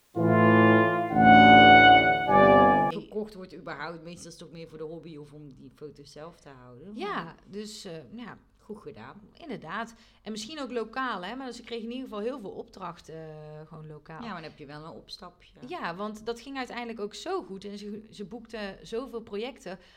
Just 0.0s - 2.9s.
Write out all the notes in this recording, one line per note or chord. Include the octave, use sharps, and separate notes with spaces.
A2 E3 F4
A1 D2 F#5
G1 C3 D5 G#5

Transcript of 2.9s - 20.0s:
verkocht wordt überhaupt. Meestal is het toch meer voor de hobby of om die foto's zelf te houden. Ja, dus eh, ja, Gedaan. inderdaad. En misschien ook lokaal, hè. Maar ze kregen in ieder geval heel veel opdrachten eh, gewoon lokaal. Ja, maar dan heb je wel een opstapje. Ja, want dat ging uiteindelijk ook zo goed. En ze, ze boekte zoveel projecten